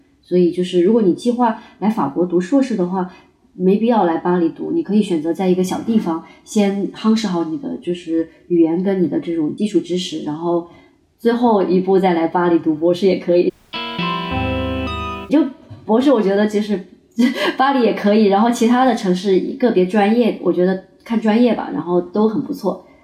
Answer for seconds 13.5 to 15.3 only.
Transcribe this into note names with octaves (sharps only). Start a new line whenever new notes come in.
A#3 E4
F3 G3 B3 E4 C6
D#2 G#2 C4
D#6